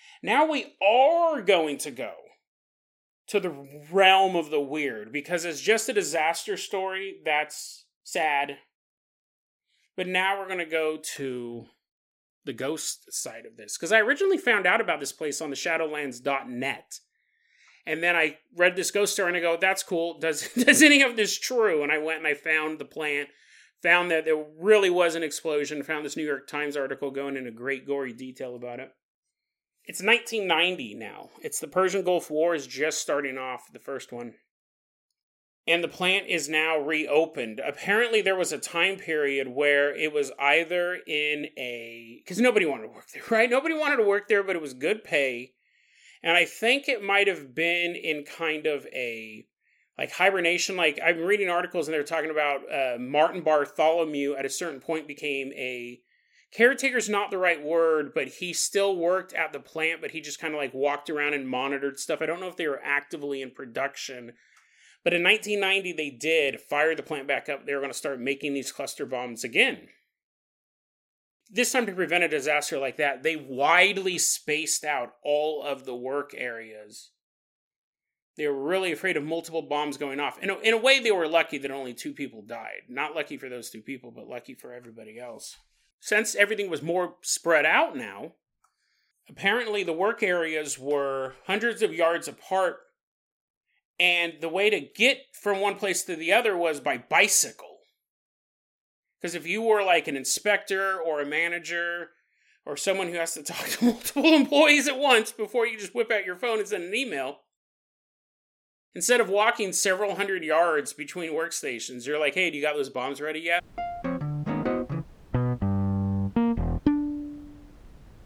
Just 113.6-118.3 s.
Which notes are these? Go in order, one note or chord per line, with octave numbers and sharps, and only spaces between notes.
F5
F3 C4 C#5
D3
D#3 G#3 A#3 B3 C#4 D#4
B3 E4 F#4 C5 D#5 F#5
C#3 E3
B2
G2
A#3
E1
D4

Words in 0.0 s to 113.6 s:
now we are going to go to the realm of the weird because it's just a disaster story that's sad. But now we're going to go to the ghost side of this because I originally found out about this place on the shadowlands.net. And then I read this ghost story and I go, that's cool. Does does any of this true? And I went and I found the plant found that there really was an explosion, found this New York Times article going into great gory detail about it. It's 1990 now. It's the Persian Gulf War is just starting off, the first one. And the plant is now reopened. Apparently, there was a time period where it was either in a. Because nobody wanted to work there, right? Nobody wanted to work there, but it was good pay. And I think it might have been in kind of a like hibernation. Like I'm reading articles and they're talking about uh, Martin Bartholomew at a certain point became a caretaker's not the right word, but he still worked at the plant, but he just kind of like walked around and monitored stuff. I don't know if they were actively in production. But in 1990, they did fire the plant back up. They were going to start making these cluster bombs again. This time, to prevent a disaster like that, they widely spaced out all of the work areas they were really afraid of multiple bombs going off. In a, in a way, they were lucky that only two people died. Not lucky for those two people, but lucky for everybody else. Since everything was more spread out now, apparently the work areas were hundreds of yards apart, and the way to get from one place to the other was by bicycle. Because if you were like an inspector or a manager or someone who has to talk to multiple employees at once before you just whip out your phone and send an email, Instead of walking several hundred yards between workstations, you're like, hey, do you got those bombs ready yet?